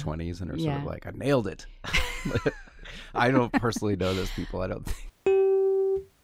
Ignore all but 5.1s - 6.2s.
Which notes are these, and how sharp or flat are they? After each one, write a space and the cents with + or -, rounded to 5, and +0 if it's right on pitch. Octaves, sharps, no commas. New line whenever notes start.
G4 -25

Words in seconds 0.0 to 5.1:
their 20s and are sort of like, I nailed it. I don't personally know those people. I don't think.